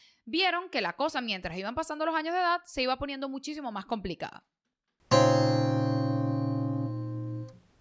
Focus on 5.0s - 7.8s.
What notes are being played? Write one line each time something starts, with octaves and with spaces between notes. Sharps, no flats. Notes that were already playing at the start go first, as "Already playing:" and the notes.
A#2 C#3 C4 D#4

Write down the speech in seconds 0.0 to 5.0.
vieron que la cosa mientras iban pasando los años de edad se iba poniendo muchísimo más complicada.